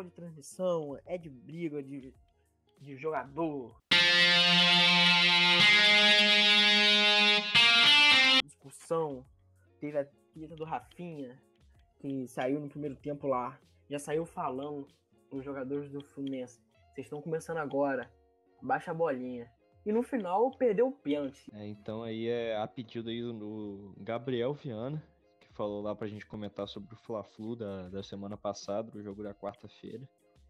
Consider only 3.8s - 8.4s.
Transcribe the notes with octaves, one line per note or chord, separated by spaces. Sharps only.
F3
G#3
A#3
D4
C4